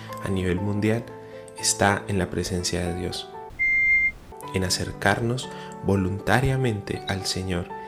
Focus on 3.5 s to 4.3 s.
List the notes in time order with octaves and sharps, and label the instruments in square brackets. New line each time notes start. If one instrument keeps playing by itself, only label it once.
[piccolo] C7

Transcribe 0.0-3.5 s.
a nivel mundial está en la presencia de Dios